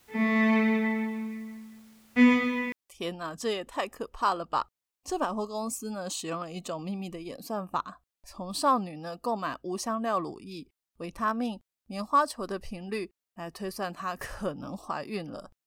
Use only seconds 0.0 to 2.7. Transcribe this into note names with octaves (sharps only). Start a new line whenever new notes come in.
A3
B3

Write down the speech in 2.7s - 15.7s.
天哪，这也太可怕了吧！这百货公司呢，使用了一种秘密的演算法，从少女呢购买无香料乳液、维他命、棉花球的频率来推算她可能怀孕了。